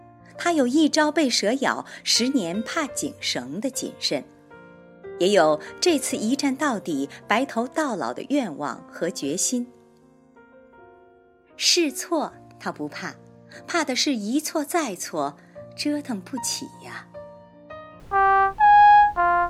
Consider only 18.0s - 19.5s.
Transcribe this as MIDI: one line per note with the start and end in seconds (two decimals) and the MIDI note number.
18.13 18.48 67
18.61 19.07 80
19.17 19.44 65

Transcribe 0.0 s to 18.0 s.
他有一朝被蛇咬，十年怕井绳的谨慎，也有这次一战到底、白头到老的愿望和决心。试错他不怕，怕的是一错再错，折腾不起呀。